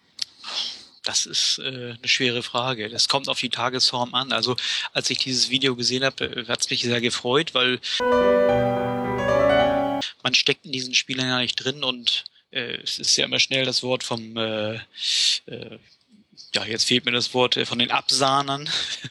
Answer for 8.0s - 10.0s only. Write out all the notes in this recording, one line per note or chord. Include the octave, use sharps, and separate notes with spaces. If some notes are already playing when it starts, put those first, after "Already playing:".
Already playing: B3 B4
D5
G3
B2 G5
B2
G3
C#5
C#4 D5
E5
F#5
C#4 G5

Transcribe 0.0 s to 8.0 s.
Das ist äh, eine schwere Frage. Das kommt auf die Tagesform an. Also als ich dieses Video gesehen habe, äh, hat es mich sehr gefreut, weil